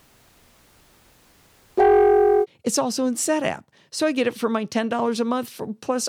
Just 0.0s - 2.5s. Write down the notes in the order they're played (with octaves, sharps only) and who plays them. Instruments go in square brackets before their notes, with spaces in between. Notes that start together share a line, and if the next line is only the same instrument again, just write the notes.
[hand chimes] F#4 G#4 F#5 G5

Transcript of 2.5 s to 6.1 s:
It's also in SetApp, so I get it for my $10 a month for, plus